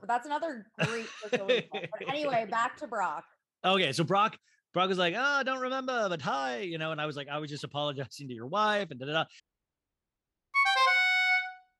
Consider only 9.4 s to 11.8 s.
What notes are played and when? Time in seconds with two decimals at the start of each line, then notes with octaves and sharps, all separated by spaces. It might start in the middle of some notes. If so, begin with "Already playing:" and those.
10.55 C#6
10.65 G5
10.76 C5
10.87 F#5